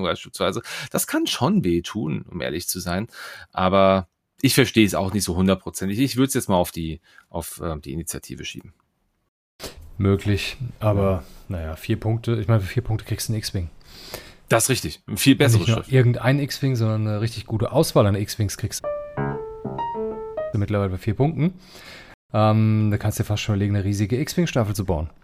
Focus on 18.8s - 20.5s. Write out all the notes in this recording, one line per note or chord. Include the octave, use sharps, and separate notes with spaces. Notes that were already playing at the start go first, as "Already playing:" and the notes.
D5
C#2
A4
C2
A#5
A3
A4
D#5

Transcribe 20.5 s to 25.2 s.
du mittlerweile bei vier Punkten. Ähm, da kannst du dir fast schon überlegen, eine riesige X-Wing-Staffel zu bauen.